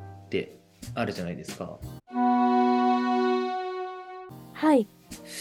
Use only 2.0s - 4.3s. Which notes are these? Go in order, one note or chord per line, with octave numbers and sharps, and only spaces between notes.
B3 F#4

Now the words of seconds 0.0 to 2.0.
てあるじゃないですか。